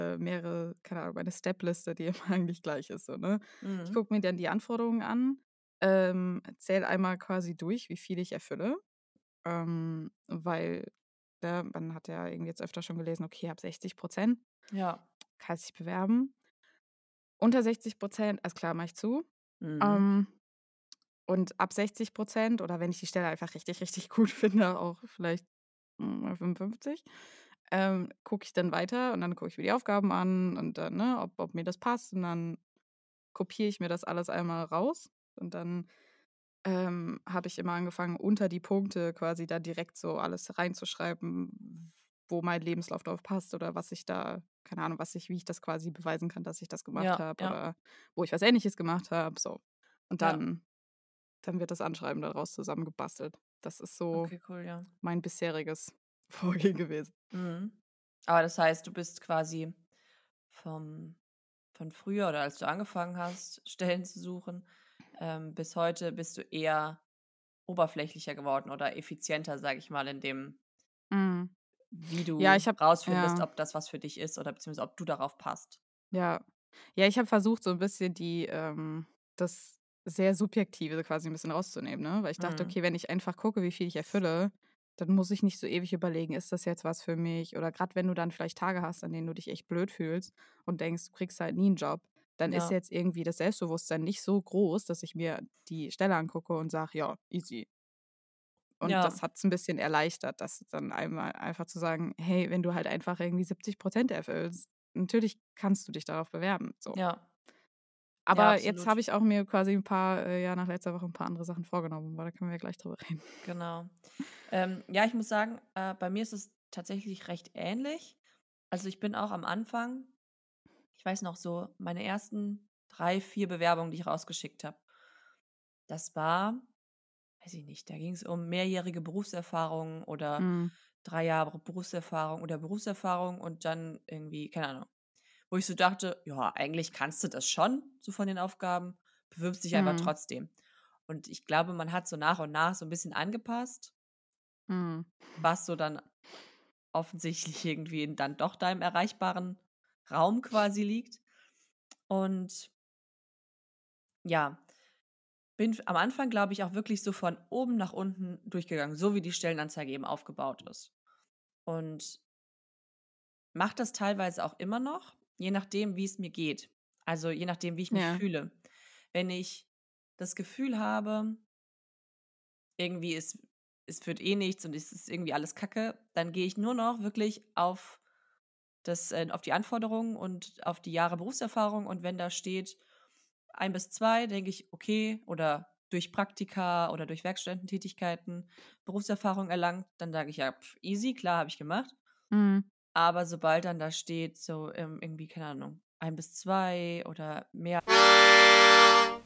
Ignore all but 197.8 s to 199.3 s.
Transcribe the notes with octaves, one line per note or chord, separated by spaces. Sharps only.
G3 A#3 D4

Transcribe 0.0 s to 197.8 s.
äh, mehrere, keine Ahnung, meine Stepliste, die immer eigentlich gleich ist. So, ne? Ich Mhm. gucke mir dann die Anforderungen an, ähm, zähle einmal quasi durch, wie viel ich erfülle. Ähm, weil ne, man hat ja irgendwie jetzt öfter schon gelesen, okay, ab 60 Prozent Ja. kann sich bewerben. Unter 60 Prozent, alles klar, mache ich zu. Mhm. Ähm, und ab 60 Prozent oder wenn ich die Stelle einfach richtig, richtig gut finde, auch vielleicht mm, 55, ähm, gucke ich dann weiter und dann gucke ich mir die Aufgaben an und dann, ne, ob, ob mir das passt und dann kopiere ich mir das alles einmal raus und dann ähm, habe ich immer angefangen, unter die Punkte quasi da direkt so alles reinzuschreiben, wo mein Lebenslauf drauf passt oder was ich da, keine Ahnung, was ich, wie ich das quasi beweisen kann, dass ich das gemacht Ja, habe ja, oder wo ich was ähnliches gemacht habe. So. Und ja. dann, dann wird das Anschreiben daraus zusammengebastelt. Das ist so Okay, cool, mein bisheriges Vorgehen gewesen. Mhm. Aber das heißt, du bist quasi vom, von früher oder als du angefangen hast, Stellen zu suchen, ähm, bis heute bist du eher oberflächlicher geworden oder effizienter, sage ich mal, in dem, Mhm. wie Ja, du ich habe, rausfindest, ja, ob das was für dich ist oder beziehungsweise ob du darauf passt. ja. Ja, ich habe versucht, so ein bisschen die, ähm, das sehr Subjektive quasi ein bisschen rauszunehmen, ne? Weil ich dachte: Mhm. „Okay, wenn ich einfach gucke, wie viel ich erfülle, dann muss ich nicht so ewig überlegen, ist das jetzt was für mich?“ Oder gerade wenn du dann vielleicht Tage hast, an denen du dich echt blöd fühlst und denkst, du kriegst halt nie einen Job, dann ist Ja. jetzt irgendwie das Selbstbewusstsein nicht so groß, dass ich mir die Stelle angucke und sage: „Ja, easy.“ Und Ja. das hat es ein bisschen erleichtert, das dann einmal einfach zu sagen: „Hey, wenn du halt einfach irgendwie 70% erfüllst, natürlich kannst du dich darauf bewerben“, so. Ja. Ja, Aber jetzt absolut. habe ich auch mir quasi ein paar äh, ja, nach letzter Woche ein paar andere Sachen vorgenommen, aber da können wir ja gleich drüber reden. Genau. Ähm, ja, ich muss sagen, äh, bei mir ist es tatsächlich recht ähnlich. Also, ich bin auch am Anfang ich weiß noch so, meine ersten 3, 4 Bewerbungen, die ich rausgeschickt habe, das war weiß ich nicht, da ging es um mehrjährige Berufserfahrung oder Mhm. 3 Jahre Berufserfahrung oder Berufserfahrung und dann irgendwie, keine Ahnung, wo ich so dachte: „Ja, eigentlich kannst du das schon, so von den Aufgaben, bewirbst dich einfach Mhm. trotzdem.“ Und ich glaube, man hat so nach und nach so ein bisschen angepasst, Mhm. was so dann offensichtlich irgendwie dann doch da im erreichbaren Raum quasi liegt. Und ja, bin am Anfang, glaube ich, auch wirklich so von oben nach unten durchgegangen, so wie die Stellenanzeige eben aufgebaut ist. Und mache das teilweise auch immer noch, je nachdem, wie es mir geht. Also, je nachdem, wie ich mich Ja. fühle. Wenn ich das Gefühl habe, irgendwie es es wird eh nichts und es ist irgendwie alles Kacke, dann gehe ich nur noch wirklich auf das äh, auf die Anforderungen und auf die Jahre Berufserfahrung und wenn da steht ein bis 2, denke ich: „Okay“ oder durch Praktika oder durch Werkstudententätigkeiten Berufserfahrung erlangt, dann sage ich: „Ja, pf, easy, klar, habe ich gemacht.“ Mhm. Aber sobald dann da steht, so, ähm, irgendwie, keine Ahnung, ein bis 2 oder mehr